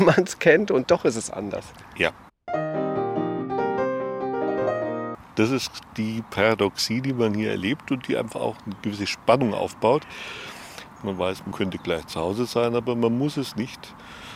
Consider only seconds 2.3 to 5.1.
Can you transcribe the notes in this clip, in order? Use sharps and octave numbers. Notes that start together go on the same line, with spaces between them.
F5
D#3 D#5
G3 C4 D#4
A#2 G4
F3 D#4
C3
G4
G3 A#3 A#4
C3 C5
G3 C4
C3 G4
A#4
G3 D#4
D#5
A#2 C5
D#5
A#3 D#4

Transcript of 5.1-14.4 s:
das ist die Paradoxie, die man hier erlebt und die einfach auch eine gewisse Spannung aufbaut. Man weiß, man könnte gleich zu Hause sein, aber man muss es nicht.